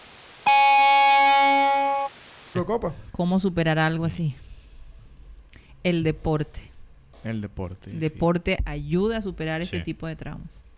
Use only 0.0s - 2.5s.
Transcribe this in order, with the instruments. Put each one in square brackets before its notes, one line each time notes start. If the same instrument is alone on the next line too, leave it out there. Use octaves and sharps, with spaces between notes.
[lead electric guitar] C#5 G#5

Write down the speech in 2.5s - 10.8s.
Eurocopa. ¿Cómo superar algo así? El deporte. El deporte. El sí. deporte ayuda a superar ese tipo de traumas.